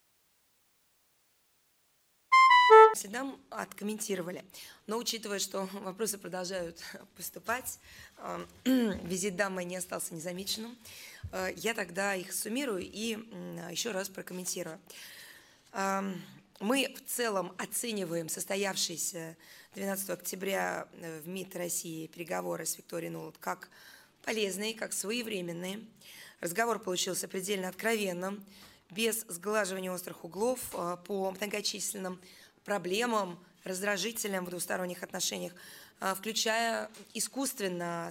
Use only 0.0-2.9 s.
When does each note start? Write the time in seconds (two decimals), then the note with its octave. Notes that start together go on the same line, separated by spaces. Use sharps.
2.32 C6
2.50 B5
2.71 A4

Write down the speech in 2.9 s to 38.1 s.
следам откомментировали. Но учитывая, что вопросы продолжают поступать, визит дамы не остался незамеченным, а, я тогда их суммирую и еще раз прокомментирую. Мы в целом оцениваем состоявшиеся 12 октября э, в МИД России переговоры с Викторией Нуланд как полезные, как своевременные. Разговор получился предельно откровенным, без сглаживания острых углов э, по многочисленным проблемам, раздражителям в двусторонних отношениях, э, включая искусственно